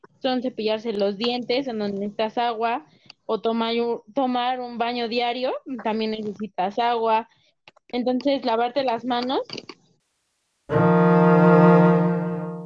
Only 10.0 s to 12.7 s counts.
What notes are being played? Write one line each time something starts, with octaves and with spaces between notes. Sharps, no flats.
D#3 F3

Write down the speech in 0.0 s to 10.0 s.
son cepillarse los dientes en donde necesitas agua o tomar un, tomar un baño diario, también necesitas agua. Entonces, lavarte las manos